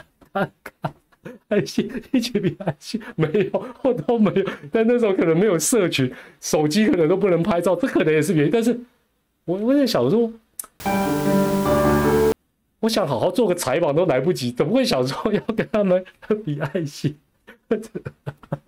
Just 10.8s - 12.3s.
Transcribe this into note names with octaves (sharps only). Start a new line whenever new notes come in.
G3 G5
D3
G3
G3
D2 D5
D2
D2 A4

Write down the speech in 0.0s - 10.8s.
他爱心一起比爱心没有，我都没有。但那时候可能没有社群，手机可能都不能拍照，这可能也是原因。但是我我在想说，